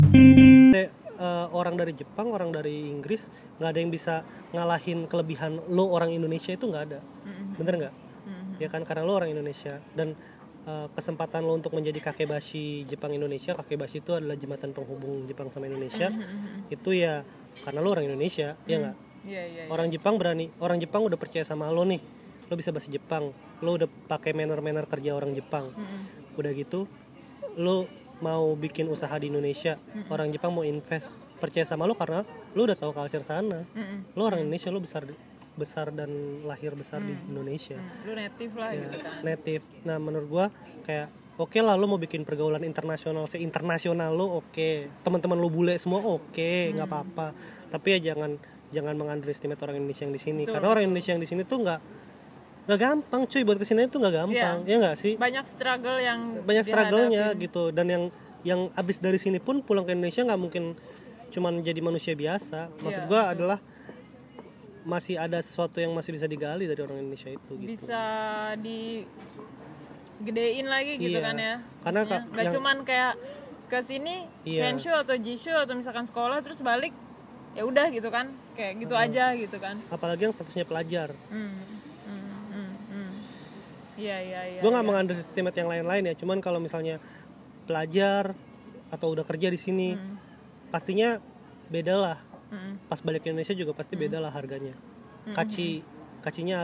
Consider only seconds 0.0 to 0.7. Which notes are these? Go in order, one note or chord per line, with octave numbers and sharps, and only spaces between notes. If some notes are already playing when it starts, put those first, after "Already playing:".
Already playing: G2 D3
C4
C4